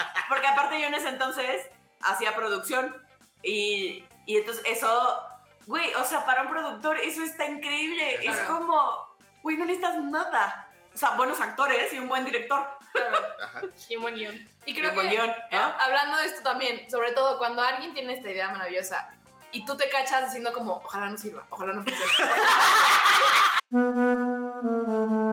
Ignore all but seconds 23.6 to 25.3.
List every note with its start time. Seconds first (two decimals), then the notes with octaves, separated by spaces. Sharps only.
23.72 B3
23.94 B3
24.18 B3
24.63 A#3
24.86 A3
25.08 A3